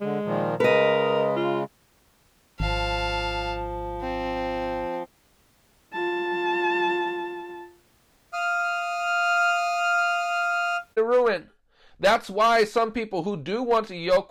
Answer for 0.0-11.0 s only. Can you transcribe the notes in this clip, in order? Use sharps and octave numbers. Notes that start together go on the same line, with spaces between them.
D3 G#3
A#2 D#3 F3
C#3 G#3 A#4 B4 D#5
F4
G#1 F3 F5 A5
C4
F4 A5
F5 D#6 F6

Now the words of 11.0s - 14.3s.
to ruin. That's why some people who do want to yoke